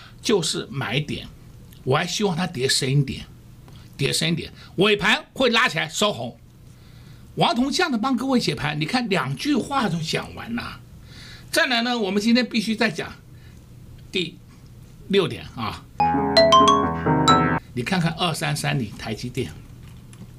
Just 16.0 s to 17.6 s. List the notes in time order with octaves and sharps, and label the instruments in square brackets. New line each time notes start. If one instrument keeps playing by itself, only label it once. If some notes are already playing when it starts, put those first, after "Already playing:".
Already playing: [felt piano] E2 [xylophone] G#5
[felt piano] C#3 G#3
[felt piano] E2 [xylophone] E5
[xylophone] C6
[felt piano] C#3 G#3
[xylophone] C#6
[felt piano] E2
C3 D#3 F#3
[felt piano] E2 [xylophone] E6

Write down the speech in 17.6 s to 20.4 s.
你看看二三三零台积电，